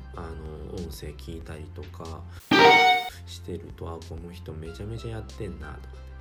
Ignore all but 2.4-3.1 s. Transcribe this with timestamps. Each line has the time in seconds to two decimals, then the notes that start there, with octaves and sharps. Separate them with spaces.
2.53 G4
2.59 A#4
2.65 F#5